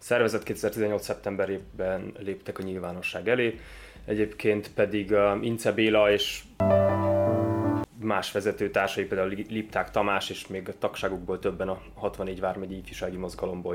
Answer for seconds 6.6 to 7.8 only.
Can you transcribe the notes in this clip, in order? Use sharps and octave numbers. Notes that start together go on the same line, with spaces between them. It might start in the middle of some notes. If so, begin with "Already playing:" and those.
Already playing: G2 G3 E5
D5
E4 D5
A2
D4